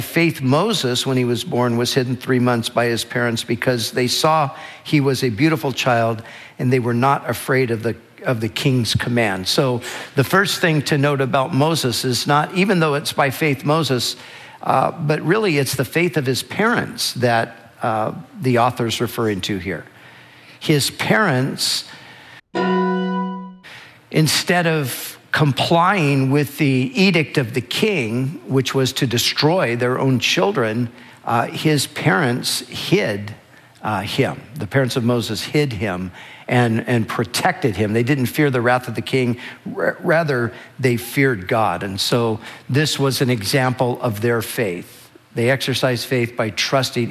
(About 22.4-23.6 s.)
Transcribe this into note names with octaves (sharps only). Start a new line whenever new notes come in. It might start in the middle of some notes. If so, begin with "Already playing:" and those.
F#3 F#4 B4 F5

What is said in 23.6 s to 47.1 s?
instead of complying with the edict of the king, which was to destroy their own children, uh, his parents hid uh, him. The parents of Moses hid him and, and protected him. They didn't fear the wrath of the king, R- rather, they feared God. And so this was an example of their faith. They exercised faith by trusting